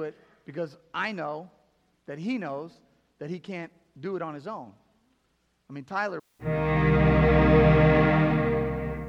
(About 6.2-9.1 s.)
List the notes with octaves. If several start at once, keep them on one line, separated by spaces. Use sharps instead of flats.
C2 D#3 A#3